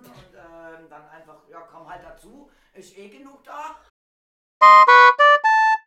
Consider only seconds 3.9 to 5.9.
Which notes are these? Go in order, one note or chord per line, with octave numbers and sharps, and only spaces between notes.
D#5 C6
B4 B5 C#6
D5
A5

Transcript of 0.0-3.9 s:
Und ähm, dann einfach, ja, komm halt dazu, ist eh genug da.